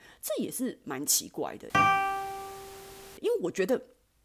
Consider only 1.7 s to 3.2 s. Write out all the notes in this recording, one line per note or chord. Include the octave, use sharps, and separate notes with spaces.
G4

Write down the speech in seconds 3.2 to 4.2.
因为我觉得